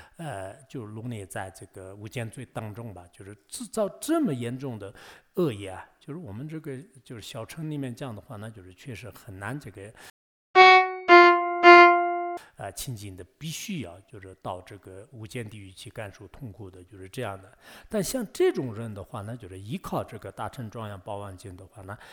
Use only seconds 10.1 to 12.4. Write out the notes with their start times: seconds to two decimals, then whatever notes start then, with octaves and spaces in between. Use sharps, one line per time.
10.56 F#4
11.09 F4
11.64 F4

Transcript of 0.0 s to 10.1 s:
呃，就笼内在这个无间罪当中吧。就是制造这么严重的恶业啊，就是我们这个就是小乘里面讲的话，那就是确实很难这个